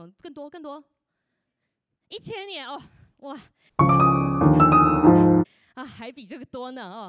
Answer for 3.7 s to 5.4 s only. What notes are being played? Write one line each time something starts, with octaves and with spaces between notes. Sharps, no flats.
C#2 C#3 F3 C#6
D6
D#6
D#2 D3 F3
E6
D#6
G#2 F3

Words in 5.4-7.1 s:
啊，还比这个多呢哦。